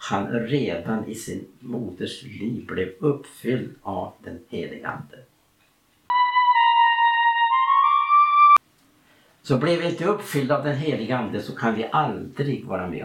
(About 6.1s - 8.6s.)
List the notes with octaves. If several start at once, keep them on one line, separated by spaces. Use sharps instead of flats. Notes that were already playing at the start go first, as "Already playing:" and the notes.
Already playing: B5
A#5
C6
C#6
D6